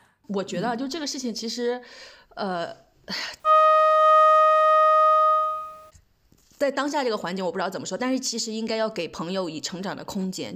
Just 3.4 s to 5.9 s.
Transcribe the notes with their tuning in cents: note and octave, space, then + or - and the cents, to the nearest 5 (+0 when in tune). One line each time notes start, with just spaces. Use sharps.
D#5 +5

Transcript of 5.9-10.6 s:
在当下这个环境，我不知道怎么说，但是其实应该要给朋友以成长的空间。